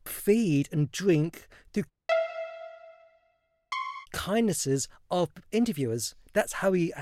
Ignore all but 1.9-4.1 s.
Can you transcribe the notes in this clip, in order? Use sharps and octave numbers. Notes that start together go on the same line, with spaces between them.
E5 F5
C6 C#6